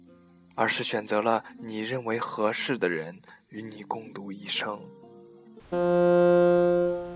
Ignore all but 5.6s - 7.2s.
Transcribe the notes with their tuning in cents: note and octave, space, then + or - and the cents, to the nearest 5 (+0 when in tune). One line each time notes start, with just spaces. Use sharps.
F3 +10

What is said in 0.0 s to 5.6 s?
而是选择了你认为合适的人与你共度一生。